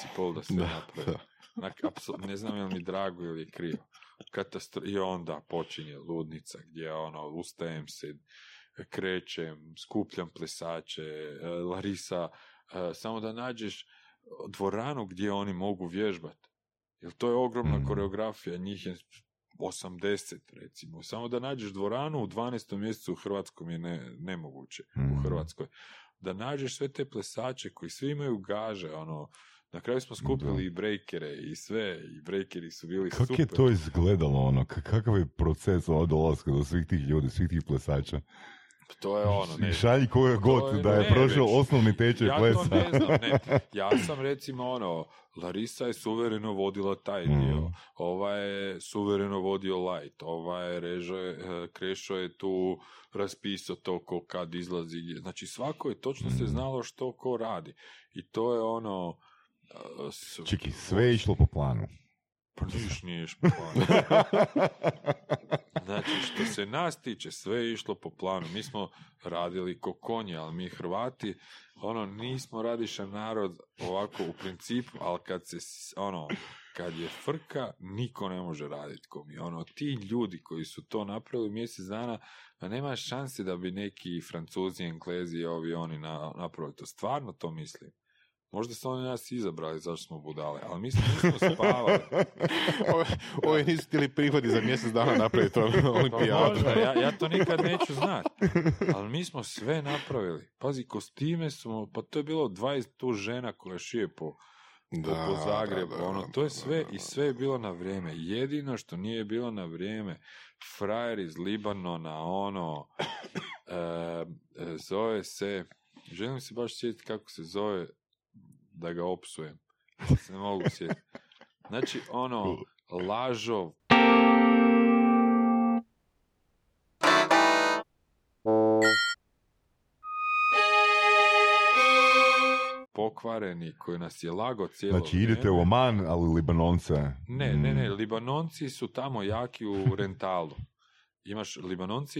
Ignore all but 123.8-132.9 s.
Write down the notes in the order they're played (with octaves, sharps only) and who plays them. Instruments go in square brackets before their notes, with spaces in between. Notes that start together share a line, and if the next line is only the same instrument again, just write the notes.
[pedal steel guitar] A#3 C4 G4 A4 A#4
[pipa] D3 A3 [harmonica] D#3 F#3 E4
[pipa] E3 G3 A3 [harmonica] D#4 B4
[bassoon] A2
[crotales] F6 A#6 B6
[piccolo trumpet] D#6
[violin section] G#4 D#5
C4 C5 C#6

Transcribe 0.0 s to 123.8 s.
i pol da se Da, napravi. Onak, apsol- ne znam je li mi drago ili je krivo. Katastro- I onda počinje ludnica gdje ono, ustajem se, krećem, skupljam plesače, e, Larisa, e, samo da nađeš dvoranu gdje oni mogu vježbati. Jer to je ogromna Mm. koreografija, njih je 80 recimo. Samo da nađeš dvoranu u 12. mjesecu u Hrvatskom je ne, nemoguće. U Mhm. Hrvatskoj. Da nađeš sve te plesače koji svi imaju gaže, ono, na kraju smo skupili Da. i breakere i sve, i breakeri su bili Kako super. je to izgledalo, ono, kakav je proces od dolaska do svih tih ljudi, svih tih plesača? To je ono, ne, Šalji koga god je- da je ne, prošao već- osnovni tečaj ja plesa. to ne znam, ne. Ja sam recimo ono, Larisa je suvereno vodila taj Mm. dio, ova je suvereno vodio light, ova je režo je, eh, Krešo je tu raspisao to ko kad izlazi, znači svako je točno se Mm. znalo što ko radi i to je ono eh, s- Čiki, sve je išlo po planu. Pa niš nije. Znači, što se nas tiče, sve je išlo po planu. Mi smo radili ko konje, ali mi Hrvati, ono, nismo radišan narod ovako u principu, ali kad se, ono, kad je frka, niko ne može raditi ko mi. Ono, ti ljudi koji su to napravili mjesec dana, pa nema šanse da bi neki Francuzi, Englezi, ovi, oni na, napravili to. Stvarno to mislim. Možda su oni nas izabrali zašto smo budale, ali mi smo nismo spavali. Ovi nisu htjeli prihodi za mjesec dana napraviti Pa olimpijadu. možda, ja, ja to nikad neću znati. Ali mi smo sve napravili. Pazi, kostime smo, pa to je bilo 20 tu žena koja šije po, Da, po Zagrebu. da, da, ono, to je da, sve da, i sve je bilo na vrijeme. Jedino što nije bilo na vrijeme, frajer iz Libanona, ono, e, zove se, želim se baš sjetiti kako se zove, da ga opsujem. Se ne mogu sjetiti. Znači, ono, lažov,